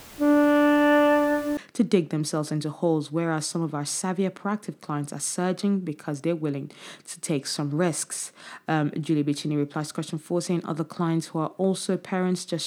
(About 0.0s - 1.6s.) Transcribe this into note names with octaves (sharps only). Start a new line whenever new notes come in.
D4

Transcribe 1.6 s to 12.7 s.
to dig themselves into holes, whereas some of our savvier, proactive clients are surging because they're willing to take some risks. Um, Julie Bacchini replies to question four, saying, Other clients who are also parents just